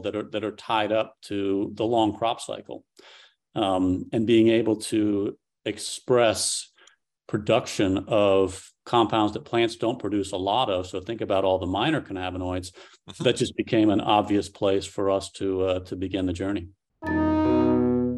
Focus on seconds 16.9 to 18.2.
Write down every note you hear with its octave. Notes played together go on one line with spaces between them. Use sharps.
E1 F2 D#4 A6
B2 B3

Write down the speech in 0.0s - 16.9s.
that are that are tied up to the long crop cycle, um, and being able to express production of compounds that plants don't produce a lot of. So think about all the minor cannabinoids. Mm-hmm. That just became an obvious place for us to uh, to begin the journey.